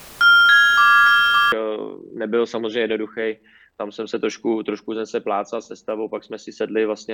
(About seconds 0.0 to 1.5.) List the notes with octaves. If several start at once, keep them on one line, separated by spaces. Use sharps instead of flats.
F6
G#6
D6
F6
D6